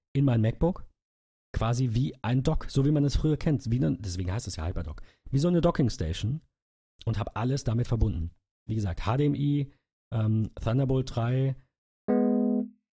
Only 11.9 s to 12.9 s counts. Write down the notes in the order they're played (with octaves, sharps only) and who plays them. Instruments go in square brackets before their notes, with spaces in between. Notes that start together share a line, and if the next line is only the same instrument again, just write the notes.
[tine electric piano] G#3 B3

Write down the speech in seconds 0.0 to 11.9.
in mein MacBook quasi wie ein Dock, so wie man es früher kennt. Eine, deswegen heißt es ja Hyperdock. Wie so eine Docking Station und habe alles damit verbunden. Wie gesagt, HDMI, ähm, Thunderbolt 3,